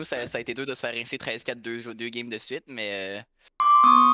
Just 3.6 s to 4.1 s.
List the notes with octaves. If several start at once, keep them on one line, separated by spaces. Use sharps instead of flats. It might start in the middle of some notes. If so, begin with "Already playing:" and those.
Already playing: C6 D6
B3 C#6 D#6